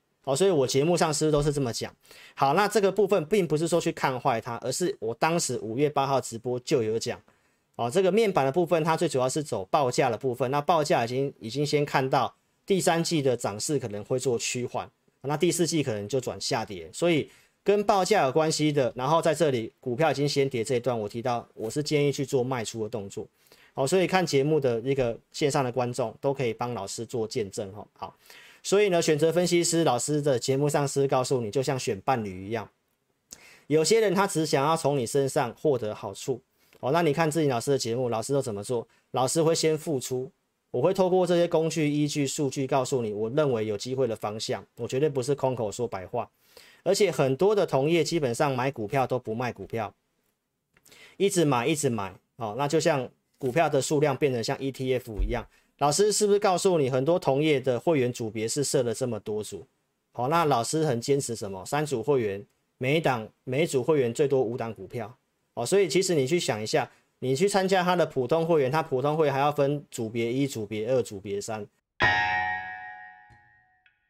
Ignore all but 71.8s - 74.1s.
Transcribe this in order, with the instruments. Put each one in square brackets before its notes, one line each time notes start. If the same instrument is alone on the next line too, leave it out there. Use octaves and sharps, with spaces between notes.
[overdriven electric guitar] F#5 G#5 [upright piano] A6 A#6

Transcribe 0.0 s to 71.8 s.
好，所以我节目上是不是都是这么讲？好，那这个部分并不是说去看坏它，而是我当时五月八号直播就有讲，哦，这个面板的部分它最主要是走报价的部分，那报价已经已经先看到第三季的涨势可能会做趋缓，那第四季可能就转下跌，所以跟报价有关系的，然后在这里股票已经先跌这一段，我提到我是建议去做卖出的动作。好，所以看节目的一个线上的观众都可以帮老师做见证哈。好，所以呢，选择分析师老师的节目上是告诉你，就像选伴侣一样，有些人他只想要从你身上获得好处。哦，那你看自己老师的节目，老师都怎么做？老师会先付出，我会透过这些工具、依据、数据告诉你，我认为有机会的方向。我绝对不是空口说白话，而且很多的同业基本上买股票都不卖股票，一直买一直买。哦，那就像。股票的数量变成像 ETF 一样，老师是不是告诉你很多同业的会员组别是设了这么多组？好，那老师很坚持什么？三组会员，每一档每一组会员最多五档股票。哦，所以其实你去想一下，你去参加他的普通会员，他普通会还要分组别一、组别二、组别三，